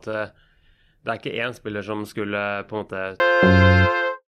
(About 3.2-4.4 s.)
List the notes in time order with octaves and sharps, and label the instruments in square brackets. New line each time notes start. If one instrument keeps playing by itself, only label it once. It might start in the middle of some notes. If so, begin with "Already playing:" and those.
Already playing: [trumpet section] F4 A4 C5
[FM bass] F#2